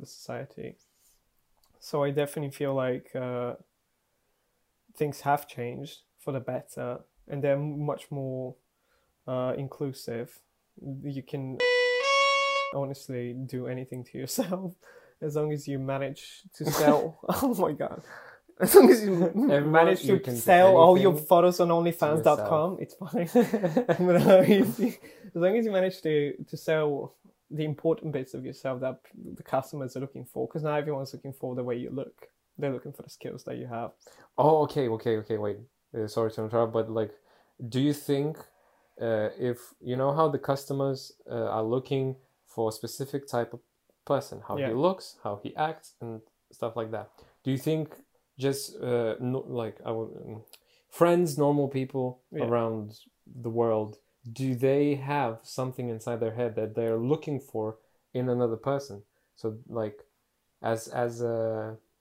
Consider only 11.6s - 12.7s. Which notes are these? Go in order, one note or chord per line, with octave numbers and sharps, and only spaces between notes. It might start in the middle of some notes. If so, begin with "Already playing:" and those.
Already playing: B4
C#5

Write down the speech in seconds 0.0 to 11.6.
the society. So I definitely feel like uh, things have changed for the better, and they're much more uh, inclusive. You can